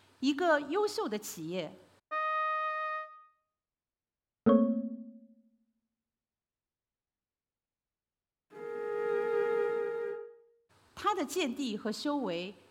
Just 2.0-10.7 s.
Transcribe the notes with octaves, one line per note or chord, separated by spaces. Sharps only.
D#5
A3 A#3 C4 C#5
G#4 A#4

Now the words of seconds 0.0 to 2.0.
一个优秀的企业，